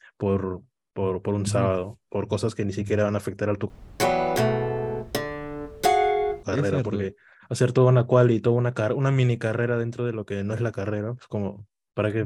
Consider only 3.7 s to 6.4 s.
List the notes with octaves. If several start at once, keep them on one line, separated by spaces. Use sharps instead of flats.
E3 F#3 G3 B3
G#2 B2 A3
D3
F#4 G#4 F5 F#5